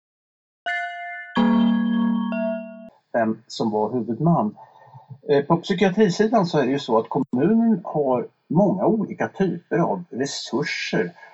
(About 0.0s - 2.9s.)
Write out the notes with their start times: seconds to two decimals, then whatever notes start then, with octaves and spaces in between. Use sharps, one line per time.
0.66 F5 F#6 A6 C7
1.35 G3 A#3 A#5 C#6 G#6 G7
2.32 E5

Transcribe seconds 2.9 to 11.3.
vem som var huvudman. Eh, på psykiatrisidan så är det ju så att kommunen har många olika typer av resurser